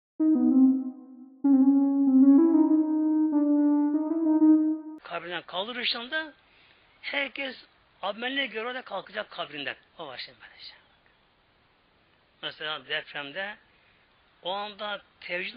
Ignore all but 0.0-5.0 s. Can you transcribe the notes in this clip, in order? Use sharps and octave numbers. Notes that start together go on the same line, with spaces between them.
D#4
B3
C4
C#4
C4
C#4
C4
C#4
E4
D#4
D#4
D4
D#4
E4
D#4
D#4